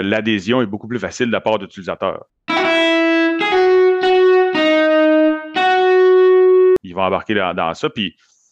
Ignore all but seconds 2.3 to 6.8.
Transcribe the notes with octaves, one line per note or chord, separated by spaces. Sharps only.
E4
F#4
E4
G#4
F#4
F#4
D#4
F#4